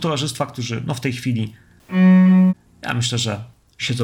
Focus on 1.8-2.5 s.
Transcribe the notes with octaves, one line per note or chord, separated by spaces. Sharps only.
F#3